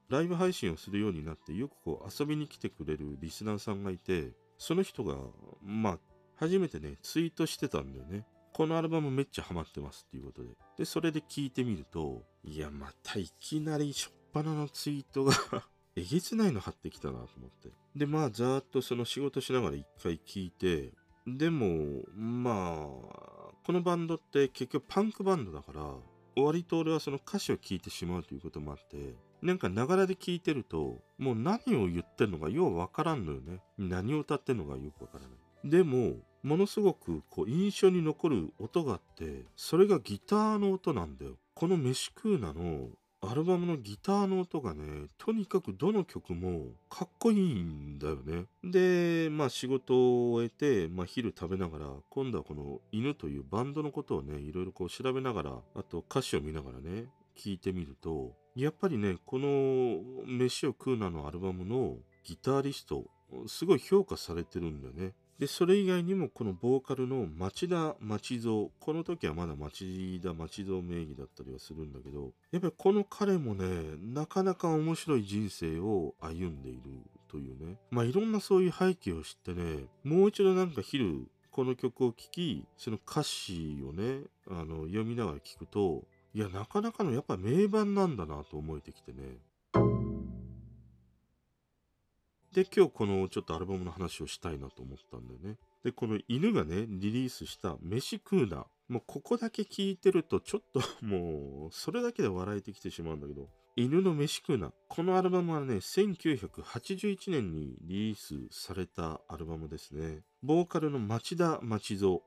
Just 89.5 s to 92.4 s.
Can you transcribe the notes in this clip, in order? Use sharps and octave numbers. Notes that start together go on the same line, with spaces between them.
C2 A#2 F#3 G#3 E4 C6